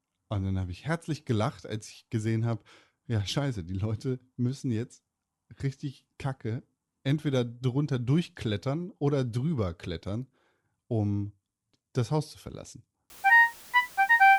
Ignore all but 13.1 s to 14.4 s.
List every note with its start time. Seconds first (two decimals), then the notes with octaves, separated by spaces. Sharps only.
13.25 G5
13.30 A#5
13.75 B5
13.98 G5
14.10 A#5
14.20 G5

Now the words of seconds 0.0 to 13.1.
Und dann habe ich herzlich gelacht, als ich gesehen habe, ja, scheiße, die Leute müssen jetzt richtig kacke entweder drunter durchklettern oder drüber klettern, um das Haus zu verlassen.